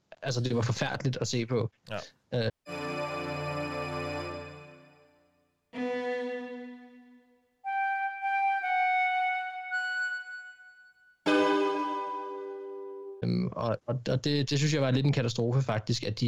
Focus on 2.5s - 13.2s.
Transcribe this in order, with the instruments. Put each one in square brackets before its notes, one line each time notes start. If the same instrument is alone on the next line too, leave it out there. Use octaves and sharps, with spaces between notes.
[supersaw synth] F2 D3 D5 D#7
[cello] B3
[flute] G5
G5
F#5
F#6
[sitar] D4 G4 B4